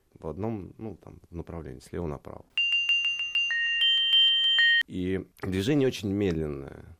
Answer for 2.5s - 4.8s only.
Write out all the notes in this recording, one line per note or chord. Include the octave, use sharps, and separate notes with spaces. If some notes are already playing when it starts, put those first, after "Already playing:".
F7
F7
F7
F7
F7
F7
A#6
A#6
G7
G7
G7
G7
G7
A#6